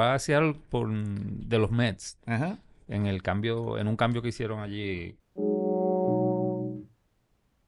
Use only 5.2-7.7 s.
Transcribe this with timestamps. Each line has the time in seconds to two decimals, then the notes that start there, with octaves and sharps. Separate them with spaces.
5.37 F#3 G#3 D#4 G#4
6.07 B2 G#3 D#4